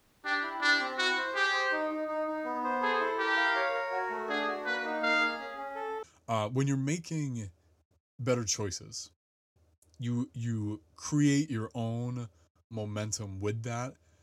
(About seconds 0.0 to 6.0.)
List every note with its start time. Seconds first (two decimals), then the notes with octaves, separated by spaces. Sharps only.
0.25 D4 G4
0.43 E4
0.61 D4 G4
0.79 C4
0.98 E4 F#4
1.17 C5
1.35 G4 G#4
1.53 C5
1.71 D#4
1.90 D#4
2.08 D#4
2.27 D#4
2.45 B3
2.64 C5
2.81 G#4 A4
3.00 E4
3.19 G4 A#4
3.37 F5
3.56 C#5
3.74 A#4
3.91 F#4
4.10 A3
4.29 D4 G#4
4.48 F#4
4.66 A#3 B4
4.84 D#4
5.02 A#3 F5
5.20 G#4
5.39 C#4
5.58 C#4
5.75 A4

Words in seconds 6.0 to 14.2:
Uh, when you're making better choices, you you create your own momentum with that,